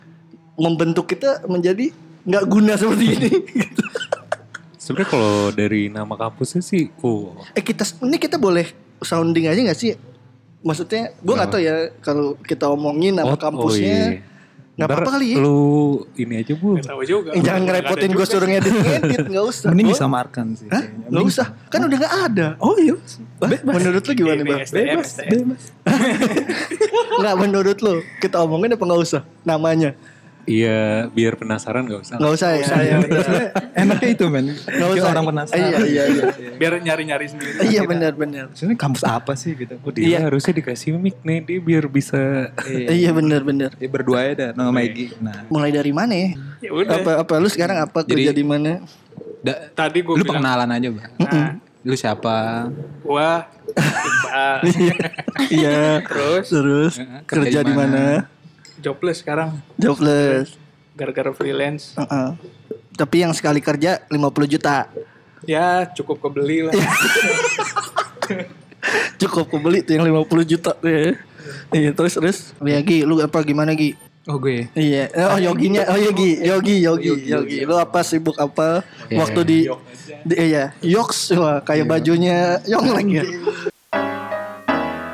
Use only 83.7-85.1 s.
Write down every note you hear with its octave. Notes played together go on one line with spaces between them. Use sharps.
G#2 G3 C#4 E5
D#5
E2 D#3 G#3 C#4 E4 E5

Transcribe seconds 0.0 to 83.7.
membentuk kita menjadi nggak guna seperti ini. gitu. sebenarnya kalau dari nama kampusnya sih, oh Eh kita ini kita boleh sounding aja nggak sih? Maksudnya gue nggak tahu ya kalau kita omongin nama Oh, kampusnya nggak Ntar apa-apa kali ya. Lu ini aja bu. Gak tahu juga. Eh, Jangan ngerepotin gue suruh ngedit ngedit nggak usah. Mending Gua- disamarkan sih. Hah? Nggak usah. Kan udah nggak ada. Oh iya. Hah? Menurut lu gimana bang? STM, STM. Nggak menurut lu kita omongin apa nggak usah namanya? Iya, biar penasaran gak usah. Nggak usah ya. Sebenarnya Enaknya itu men. Bikin usah. orang penasaran. Iya iya iya. Biar nyari-nyari sendiri. Iya benar-benar. Sebenarnya kampus apa sih gitu? Oh, dia harusnya dikasih mic nih, dia biar bisa Iya benar-benar. Ya berdua ya dah nama Egi. Nah, Mulai dari mana ya? Ya udah. Apa apa lu sekarang apa kerja di mana? da- Tadi gue lu bilang. pengenalan aja, Bang. Nah, Lu siapa? gua. Iqbal. Iya. Terus Terus Kerja kerja di di mana? Jobless sekarang. Jobless. Gara-gara freelance. Heeh. Tapi yang sekali kerja 50 juta. Ya cukup kebeli lah. Cukup kebeli tuh yang 50 juta tuh ya. Iya terus terus. Ya Gi, lu apa gimana Gi? Oh gue. Iya. Oh Yoginya, oh Yogi, Yogi, Yogi, Yogi. Lu apa sibuk apa? Waktu di, di iya, Yoks wah kayak bajunya Yonglek ya.